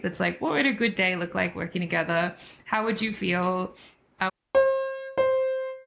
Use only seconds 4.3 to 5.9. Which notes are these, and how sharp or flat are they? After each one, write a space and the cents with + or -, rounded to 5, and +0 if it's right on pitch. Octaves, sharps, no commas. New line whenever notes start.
C5 +35
C5 +0